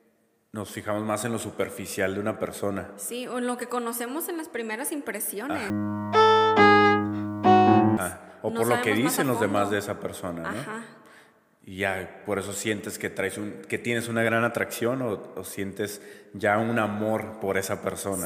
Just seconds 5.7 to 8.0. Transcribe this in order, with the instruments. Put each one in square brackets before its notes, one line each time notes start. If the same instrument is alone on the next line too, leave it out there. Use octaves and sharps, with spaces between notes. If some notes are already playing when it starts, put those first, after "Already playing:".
Already playing: [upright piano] G#2
[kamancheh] A4
[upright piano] G#2 [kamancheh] G#4
[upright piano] G#2 [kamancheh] F#4
[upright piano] A2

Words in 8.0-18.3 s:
Ajá. O No por lo que dicen los demás de esa persona, ¿no? Ajá. Y ya por eso sientes que traes un, que tienes una gran atracción o, o sientes ya un amor por esa persona.